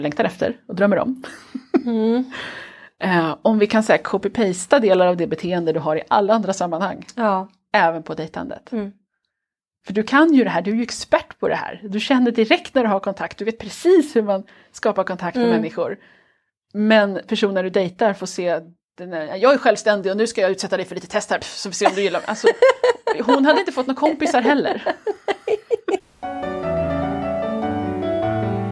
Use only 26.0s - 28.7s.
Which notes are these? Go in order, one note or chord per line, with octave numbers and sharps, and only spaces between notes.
C#4 F#5
F#3 D5
E2 E5
E5
C#3
D5
G3 F#5
C#4 E5
A3 D5
G2 F#5
F#3
E4
A2 F#5
G3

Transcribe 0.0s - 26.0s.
längtar efter och drömmer om. Mm. Eh, om vi kan säga copy-pasta delar av det beteende du har i alla andra sammanhang, Ja. även på dejtandet. Mm. För du kan ju det här, du är ju expert på det här. Du känner direkt när du har kontakt, du vet precis hur man skapar kontakt med Mm. människor. Men personer du dejtar får se, här, jag är självständig och nu ska jag utsätta dig för lite test här så vi ser om du gillar mig. Alltså, hon hade inte fått några kompisar heller.